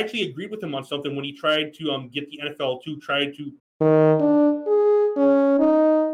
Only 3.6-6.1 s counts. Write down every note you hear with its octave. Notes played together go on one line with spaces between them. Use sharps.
D#3
D4
G#4
C#4
D#4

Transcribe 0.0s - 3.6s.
actually agreed with him on something when he tried to um, get the NFL to try to